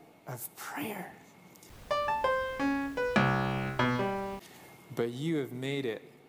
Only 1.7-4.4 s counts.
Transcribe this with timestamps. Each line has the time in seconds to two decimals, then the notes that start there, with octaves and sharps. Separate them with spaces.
1.91 D5
2.08 A5
2.24 C5
2.60 C#4
2.97 B4
3.16 C2
3.79 B2
3.99 G3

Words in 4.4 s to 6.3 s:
but you have made it